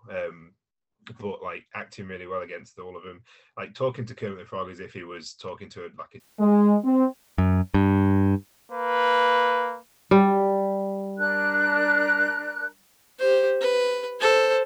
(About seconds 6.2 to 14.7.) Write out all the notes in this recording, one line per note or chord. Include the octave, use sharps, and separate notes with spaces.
G#3
C4
F#2
G2
A#3 B4
G3
D4 A#4 F#6
G4 C5
B4
A4 C5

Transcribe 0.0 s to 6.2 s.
Um, but like acting really well against all of them. Like talking to Kermit the Frog as if he was talking to a, like a